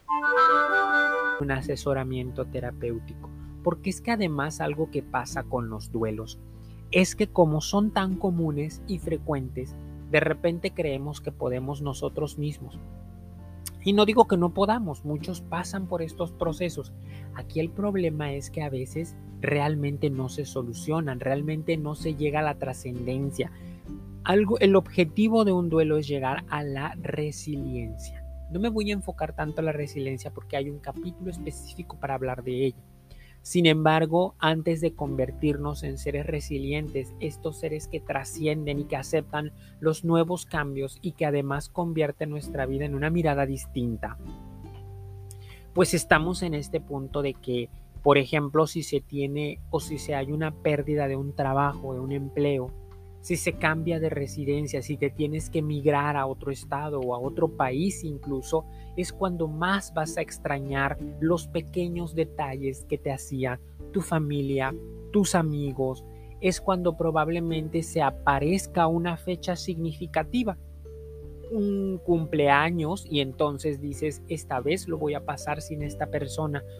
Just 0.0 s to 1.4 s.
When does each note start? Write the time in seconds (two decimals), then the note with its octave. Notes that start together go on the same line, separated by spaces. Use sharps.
0.08 D4 A5 C6
0.22 D6 F#6
0.29 B4
0.36 E6 G6
0.50 D4 D6 F#6
0.70 G4 D6 F#6
0.91 D4 D6 F#6
1.11 B4